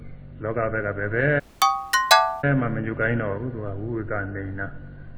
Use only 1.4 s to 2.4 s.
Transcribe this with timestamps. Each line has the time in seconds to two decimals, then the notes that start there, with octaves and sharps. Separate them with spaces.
1.62 G5 C#6 D#6
1.93 C6 F#6 A#6
2.11 E5 F#5 A5 D6 F#6 G#6